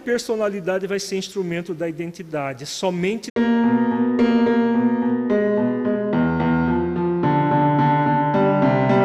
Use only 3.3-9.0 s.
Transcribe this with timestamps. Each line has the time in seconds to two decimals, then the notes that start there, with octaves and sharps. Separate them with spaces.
3.36 A#3
3.64 B2
3.91 B2
4.19 A#3
4.46 A#3
4.74 B2
5.02 B2
5.30 G#3
5.57 B2
5.85 G#3
6.13 E2
6.40 E2
6.68 F3
6.96 F3
7.23 D3
7.51 D3
7.78 D3
8.06 D3
8.34 G3
8.62 C3
8.89 G3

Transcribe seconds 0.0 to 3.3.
personalidade vai ser instrumento da identidade? Somente